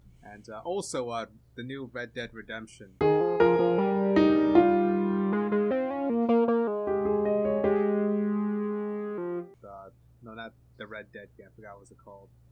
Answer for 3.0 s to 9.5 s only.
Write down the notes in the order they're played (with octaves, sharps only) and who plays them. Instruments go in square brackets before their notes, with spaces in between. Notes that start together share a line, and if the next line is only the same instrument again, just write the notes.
[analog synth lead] D#3 [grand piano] G#4
[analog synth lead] F3
[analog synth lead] F3 [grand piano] A#4
[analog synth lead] F3
G3
[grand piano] D#4
F4
[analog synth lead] G#3
G#3
C4
C#4
A#3
A#3
A#3
G#3
[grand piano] G4
G#4
D#5
C#5
[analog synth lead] G#3 [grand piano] G4
[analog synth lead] F3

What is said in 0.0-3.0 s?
and uh, also uh, the new Red Dead Redemption.